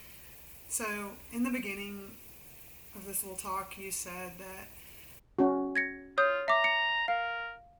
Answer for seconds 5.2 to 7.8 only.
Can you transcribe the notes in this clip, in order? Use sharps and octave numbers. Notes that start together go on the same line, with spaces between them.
C#4 F#4
G#6 A#6 C#7
F4 C#5 D#6 G6
E5 A#5 D6
C#7
A#4 F5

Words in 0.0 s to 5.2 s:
so in the beginning of this little talk you said that